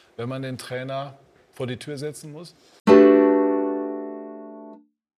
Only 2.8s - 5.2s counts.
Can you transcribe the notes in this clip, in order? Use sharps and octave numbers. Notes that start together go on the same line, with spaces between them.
A3 D4 F#4 G4 B4 A5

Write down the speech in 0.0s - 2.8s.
wenn man den Trainer vor die Tür setzen muss?